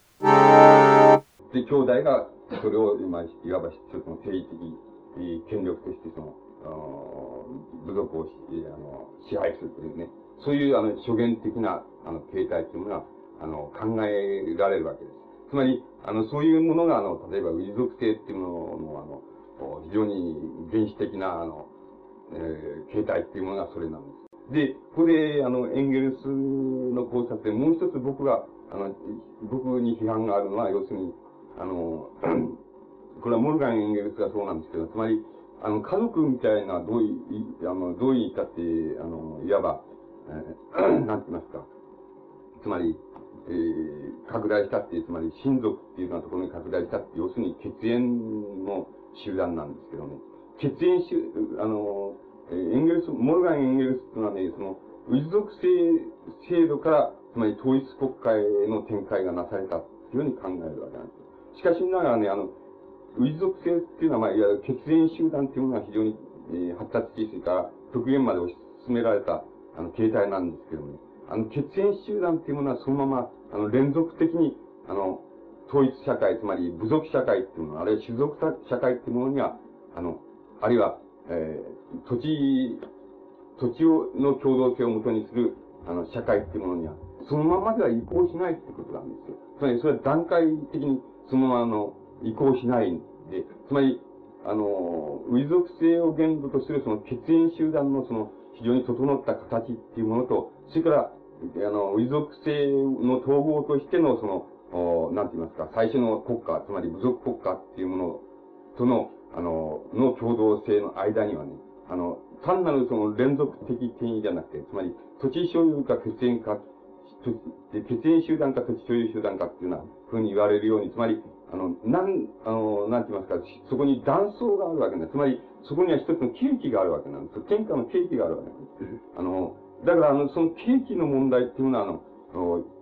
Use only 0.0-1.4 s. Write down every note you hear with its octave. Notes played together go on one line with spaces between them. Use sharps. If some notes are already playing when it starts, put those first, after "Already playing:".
C#3 G#3 D#4 G4 A4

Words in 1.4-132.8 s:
で、兄弟が、それを、今、いわば、一つの政治的、権力として、その、部族をあの支配するというね、そういう、あの、諸言的な、あの、形態というものが、あの、考えられるわけです。つまり、あの、そういうものが、あの、例えば、ウイ属性っていうものの、あの、非常に原始的な、あの、えー、形態っていうものがそれなんです。で、ここで、あの、エンゲルスの考察でもう一つ僕が、あの、僕に批判があるのは、要するに、あの、これはモルガン・エンゲルスがそうなんですけど、つまり、あの、家族みたいな、どうい、あの、どういったって、あの、いわば、えー、 なんて言いますか。つまり、えー、拡大したっていう、つまり親族っていうようなところに拡大したって、要するに血縁の集団なんですけどね。血縁集、あの、エンゲルス、モルガン・エンゲルスというのはね、その、氏属性制度から、つまり統一国家への展開がなされたっていうふうに考えるわけなんです。しかしながらね、あの、氏属性っていうのは、まあ、いわゆる血縁集団っていうものが非常に、えー、発達し、それから極限まで推し進められた、あの、形態なんですけどね。あの、血縁集団っていうものはそのまま、あの、連続的に、あの、統一社会、つまり部族社会っていうもの、あるいは種族社会っていうものには、あの、あるいは、えー、土地、土地をの共同性をもとにする、あの、社会っていうものには、そのままでは移行しないってことなんですよ。つまり、それは段階的に、そのままの、移行しないんで、つまり、あの、ウィ属性を限度とするその血縁集団のその非常に整った形っていうものと、それから、あの、ウィ属性の統合としてのその、おなんて言いますか、最初の国家、つまり部族国家っていうものとの、あの、の共同性の間にはね、あの、単なるその連続的権威じゃなくて、つまり土地所有か血縁か、血縁集団か土地所有集団かっていうようなふうに言われるように、つまり、あの、なん、あの、なんて言いますか、そこに断層があるわけなんです。つまり、そこには一つの契機があるわけなんです。天下の契機があるわけなんです。あの、だから、あの、その契機の問題っていうのは、あの、